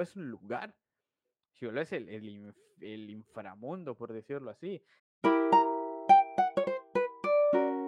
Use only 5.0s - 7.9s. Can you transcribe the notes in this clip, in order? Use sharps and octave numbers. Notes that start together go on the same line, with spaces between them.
E4 G4 A#4 B5
A#5
G5
F#5
C#5
C5
B4
D5
C#4 F#4 A#4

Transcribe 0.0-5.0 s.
es un lugar. Shivalba es el, el, el, inframundo, por decirlo así.